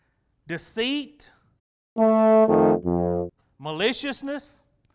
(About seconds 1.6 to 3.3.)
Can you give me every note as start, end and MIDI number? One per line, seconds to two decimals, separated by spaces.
1.98 2.44 57
2.48 2.73 41
2.48 2.73 51
2.48 2.73 57
2.84 3.22 41